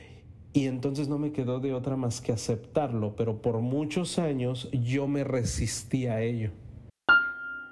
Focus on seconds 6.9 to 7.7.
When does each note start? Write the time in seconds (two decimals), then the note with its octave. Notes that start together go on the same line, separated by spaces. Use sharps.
7.09 F6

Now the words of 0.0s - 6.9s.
y entonces no me quedó de otra más que aceptarlo, pero por muchos años yo me resistía a ello